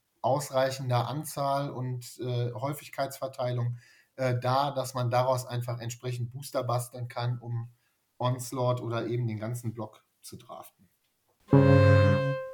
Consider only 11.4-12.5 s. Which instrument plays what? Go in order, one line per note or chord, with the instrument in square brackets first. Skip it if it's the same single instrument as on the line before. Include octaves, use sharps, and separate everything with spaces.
[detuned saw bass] G2 [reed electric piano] C#3 [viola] C5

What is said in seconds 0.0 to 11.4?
ausreichender Anzahl und Häufigkeitsverteilung da, dass man daraus einfach entsprechend Booster basteln kann, um Onslaught oder eben den ganzen Block zu draften.